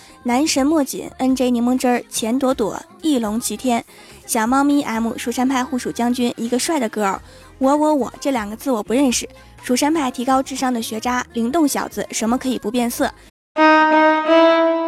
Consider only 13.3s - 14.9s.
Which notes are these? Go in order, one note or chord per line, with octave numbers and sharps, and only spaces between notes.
D#4
D#4
E4